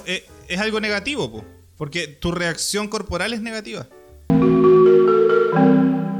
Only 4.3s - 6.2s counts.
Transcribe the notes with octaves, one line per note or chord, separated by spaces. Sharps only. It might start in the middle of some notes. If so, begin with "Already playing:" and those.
Already playing: E3 A3 C4
F#4
F#4
A#4
A4
A#4
E3 G3 C4